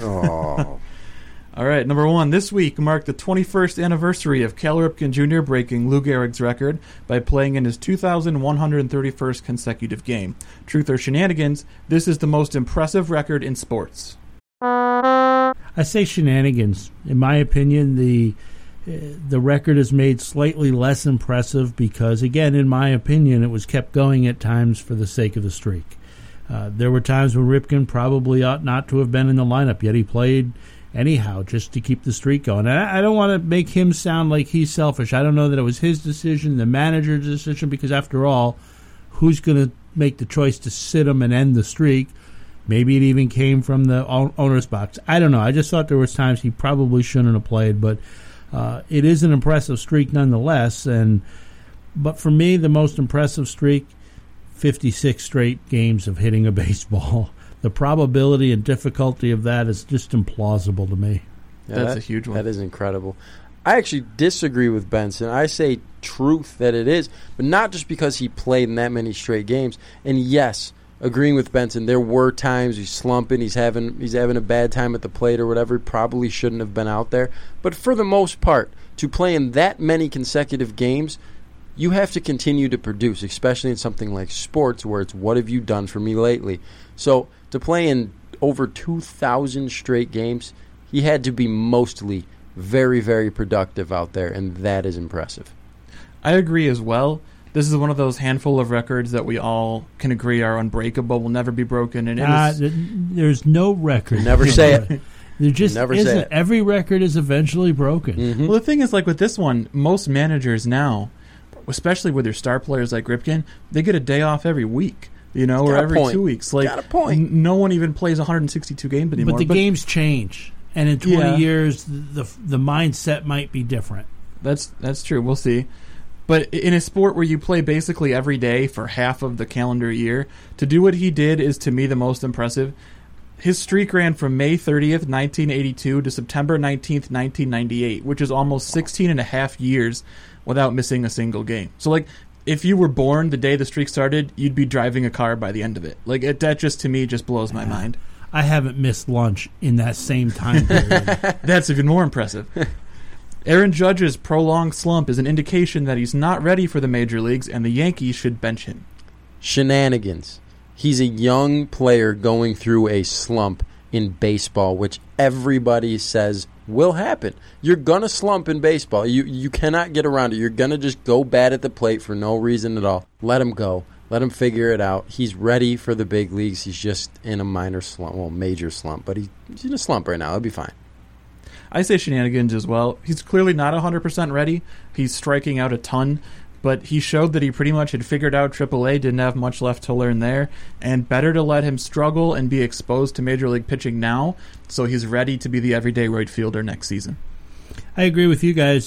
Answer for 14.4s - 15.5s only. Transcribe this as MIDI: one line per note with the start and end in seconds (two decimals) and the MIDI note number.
14.62 15.03 59
15.03 15.51 60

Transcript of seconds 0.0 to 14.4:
Oh. All right, number one. This week marked the 21st anniversary of Cal Ripken Jr. breaking Lou Gehrig's record by playing in his 2,131st consecutive game. Truth or shenanigans, this is the most impressive record in sports.